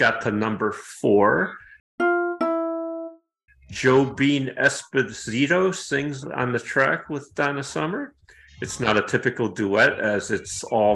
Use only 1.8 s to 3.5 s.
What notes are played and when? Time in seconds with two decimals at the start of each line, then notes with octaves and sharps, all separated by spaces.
2.00 F4
2.41 E4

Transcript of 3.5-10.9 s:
Joe Bean Esposito sings on the track with Donna Summer. It's not a typical duet as it's all